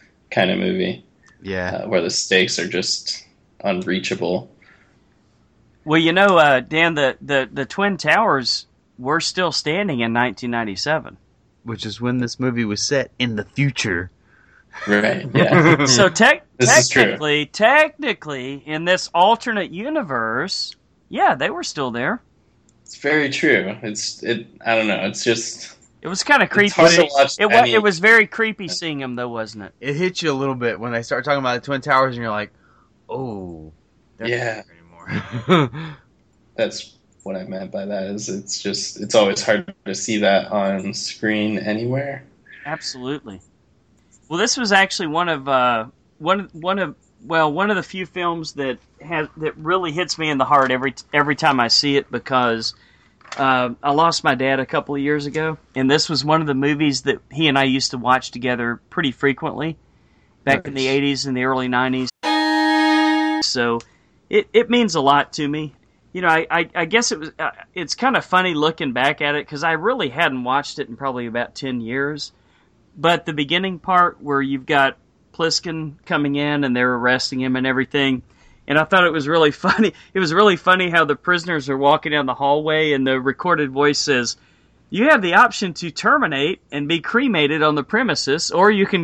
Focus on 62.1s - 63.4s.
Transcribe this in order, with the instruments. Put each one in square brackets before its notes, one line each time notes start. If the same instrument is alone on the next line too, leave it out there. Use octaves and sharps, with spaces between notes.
[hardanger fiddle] D#4 G#5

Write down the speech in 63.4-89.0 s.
So it, it means a lot to me. You know, I, I, I guess it was uh, it's kind of funny looking back at it because I really hadn't watched it in probably about ten years. But the beginning part where you've got Plissken coming in and they're arresting him and everything, and I thought it was really funny. It was really funny how the prisoners are walking down the hallway and the recorded voice says, "You have the option to terminate and be cremated on the premises, or you can